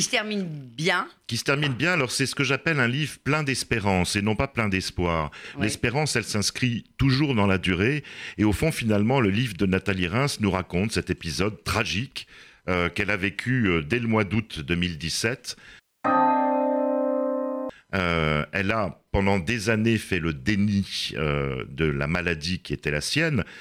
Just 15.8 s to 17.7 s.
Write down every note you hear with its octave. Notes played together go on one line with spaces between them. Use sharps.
C4 D4 D#5 G5